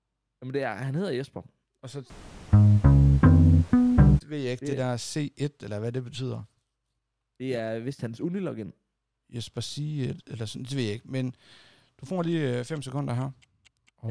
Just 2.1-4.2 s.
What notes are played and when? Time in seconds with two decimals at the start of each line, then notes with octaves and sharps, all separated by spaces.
2.53 G#2
2.84 C#2 C#3
3.23 F2 D#3 B3 C4
3.73 B3
3.98 C2 D3 G3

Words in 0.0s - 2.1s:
Jamen det er, han hedder Jesper. Og så